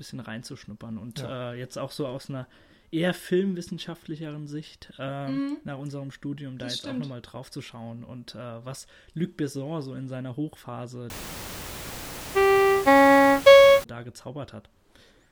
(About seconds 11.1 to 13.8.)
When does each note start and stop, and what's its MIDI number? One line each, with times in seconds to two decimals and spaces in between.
12.36 12.80 67
12.87 13.34 61
13.47 13.75 73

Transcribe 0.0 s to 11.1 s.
bisschen reinzuschnuppern und ja. äh, jetzt auch so aus einer eher filmwissenschaftlicheren Sicht äh, mhm. nach unserem Studium da das jetzt stimmt. auch nochmal drauf zu schauen und äh, was Luc Besson so in seiner Hochphase